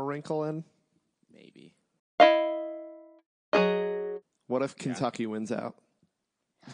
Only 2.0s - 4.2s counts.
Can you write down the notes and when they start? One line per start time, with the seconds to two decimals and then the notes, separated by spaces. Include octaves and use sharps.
2.20 E4 D#5 F5
3.53 F#3 C#4 G#4 D#5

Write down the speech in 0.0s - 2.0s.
wrinkle in? Maybe.